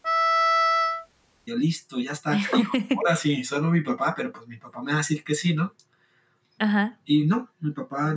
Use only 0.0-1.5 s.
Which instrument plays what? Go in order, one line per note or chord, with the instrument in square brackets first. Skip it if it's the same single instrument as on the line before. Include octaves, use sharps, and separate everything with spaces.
[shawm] E5